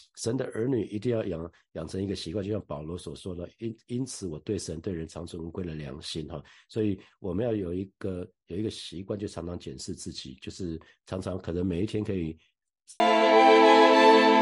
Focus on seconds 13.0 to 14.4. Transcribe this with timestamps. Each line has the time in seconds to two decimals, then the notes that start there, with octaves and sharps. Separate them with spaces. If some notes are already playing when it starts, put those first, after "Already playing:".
Already playing: A3 C4 E4 A4 F5
13.34 G5
13.63 G#5
13.93 A5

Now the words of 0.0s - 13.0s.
神的儿女一定要养养成一个习惯，就像保罗所说的，因因此我对神对人常存无归的良心哈。所以我们要有一个。有一个习惯，就常常检视自己，就是常常可能每一天可以。